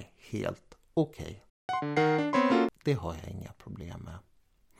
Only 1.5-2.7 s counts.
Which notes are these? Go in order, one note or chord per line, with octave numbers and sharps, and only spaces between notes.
F#5 C6
D3
D#3 A#4 F#5 C7
D4
B3 C4 C#5 B5 C6
A#3 C#4 F4 F#4 A4